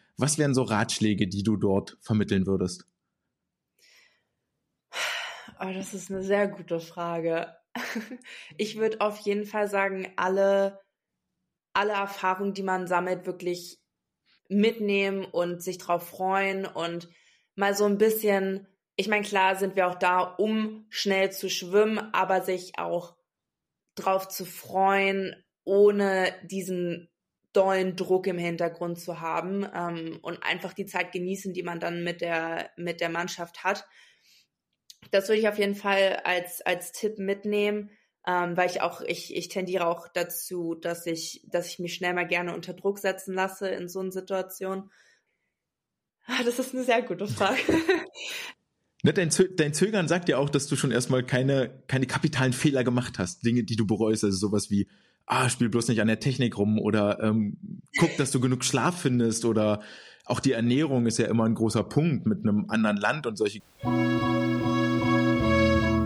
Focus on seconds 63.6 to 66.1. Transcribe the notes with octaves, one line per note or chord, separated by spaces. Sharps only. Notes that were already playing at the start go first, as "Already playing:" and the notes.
B2 B3 E4 C#5
B2 B3 E4
B2 B3 E4 C#5
B2 B3 E4 C#5
E2 B2 A3 E4 C#5
E2 B2 A3 E4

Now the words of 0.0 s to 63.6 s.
Was wären so Ratschläge, die du dort vermitteln würdest? Oh, das ist eine sehr gute Frage. Ich würde auf jeden Fall sagen, alle, alle Erfahrungen, die man sammelt, wirklich mitnehmen und sich drauf freuen und mal so ein bisschen, ich meine, klar sind wir auch da, um schnell zu schwimmen, aber sich auch drauf zu freuen, ohne diesen dollen Druck im Hintergrund zu haben ähm, und einfach die Zeit genießen, die man dann mit der mit der Mannschaft hat. Das würde ich auf jeden Fall als als Tipp mitnehmen ähm, weil ich auch, ich, ich tendiere auch dazu, dass ich, dass ich mich schnell mal gerne unter Druck setzen lasse in so einer Situation. Ah, das ist eine sehr gute Frage. Ne, dein, dein Zögern sagt ja auch, dass du schon erstmal keine, keine kapitalen Fehler gemacht hast. Dinge, die du bereust, also sowas wie, ah, spiel bloß nicht an der Technik rum oder ähm, guck, dass du genug Schlaf findest oder auch die Ernährung ist ja immer ein großer Punkt mit einem anderen Land und solche